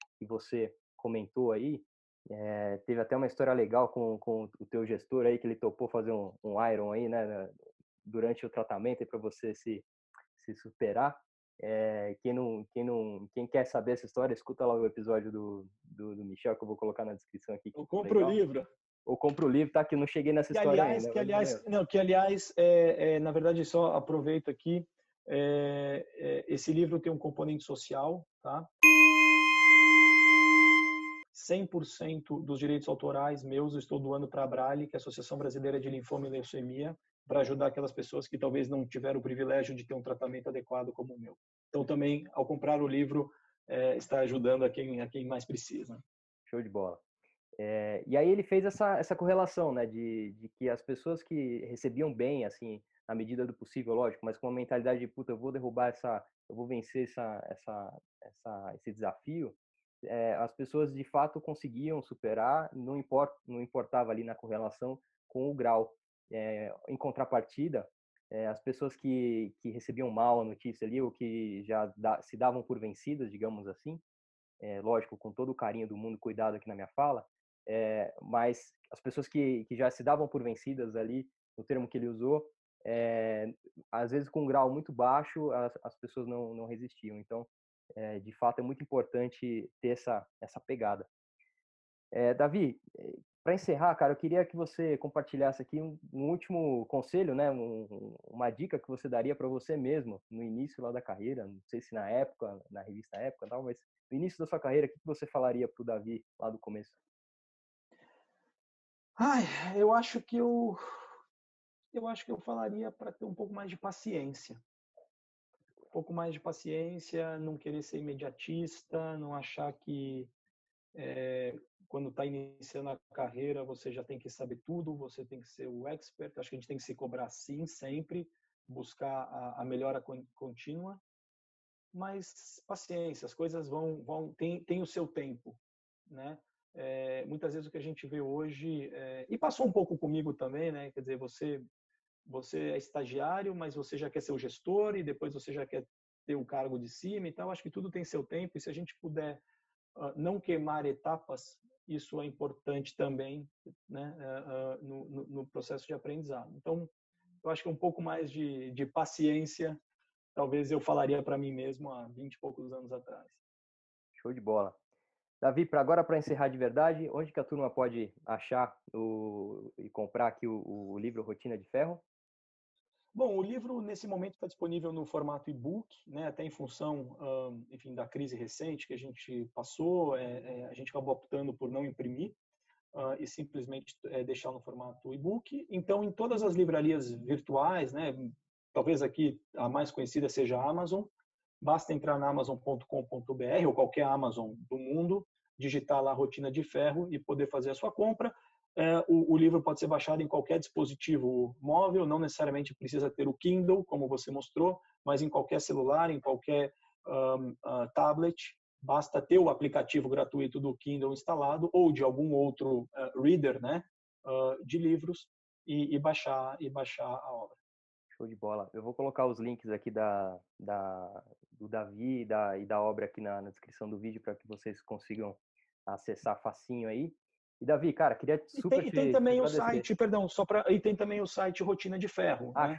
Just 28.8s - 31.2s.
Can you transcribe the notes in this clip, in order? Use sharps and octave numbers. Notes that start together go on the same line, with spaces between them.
D#4 C6 D#7